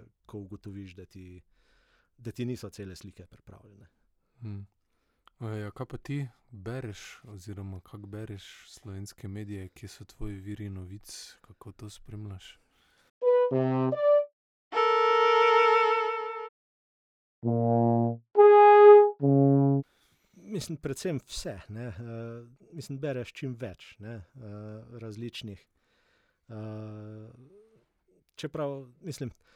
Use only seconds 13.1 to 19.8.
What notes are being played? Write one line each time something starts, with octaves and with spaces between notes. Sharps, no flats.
B4
C3
D5
A4 A#4
A#2
G#4
C#3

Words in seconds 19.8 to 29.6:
Mislim, predvsem vse. Uh, mislim, bereš čim več ne, uh, različnih čeprav mislim,